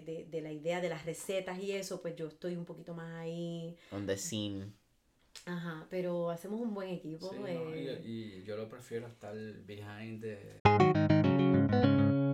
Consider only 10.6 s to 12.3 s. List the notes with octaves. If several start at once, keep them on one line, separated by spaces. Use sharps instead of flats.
G#2 G#3 G#4
D#3 F#3 F#4
G#2 D#3 D#4
G#2 D#3 D#4
C#3 F#3 C#4
F#3
G#2
G#2 B3
G#2 C#3 C#4
G#2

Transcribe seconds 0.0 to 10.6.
de, de la idea de las recetas y eso, pues yo estoy un poquito más ahí. On the scene. Ajá, pero hacemos un buen equipo. Eh. y, yo lo prefiero estar behind the,